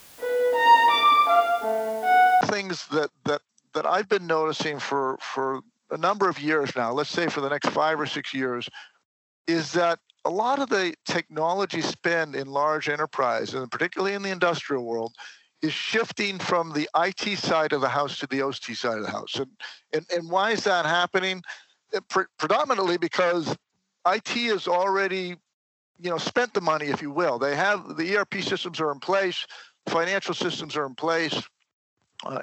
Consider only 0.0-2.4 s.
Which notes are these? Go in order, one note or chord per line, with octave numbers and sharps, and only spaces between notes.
B4
A#5
D6
F5
A3
F#5